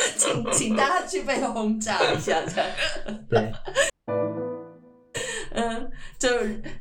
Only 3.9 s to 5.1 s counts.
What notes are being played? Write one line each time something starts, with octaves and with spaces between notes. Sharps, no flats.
A2 B4 D5
E3
B3